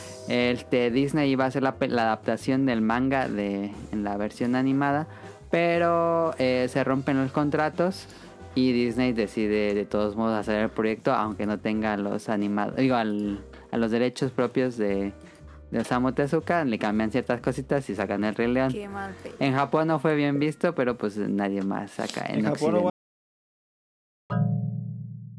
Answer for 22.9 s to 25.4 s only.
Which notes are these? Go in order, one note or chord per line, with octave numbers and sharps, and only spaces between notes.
A#2 D3 D#3 F3 G3